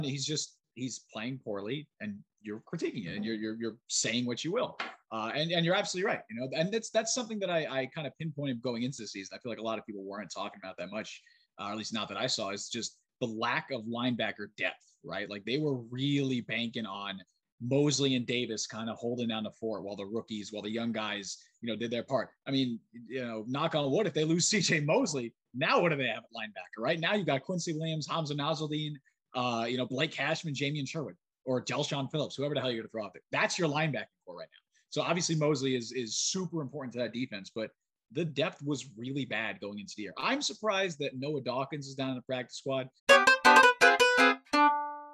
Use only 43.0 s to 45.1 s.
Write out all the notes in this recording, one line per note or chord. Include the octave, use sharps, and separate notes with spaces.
B3 D4 G4 C#5
C5
B3 D4 G4 C5
C5
B4
C4 F4 G#4 B4
B4
C4 F4 G#4
D4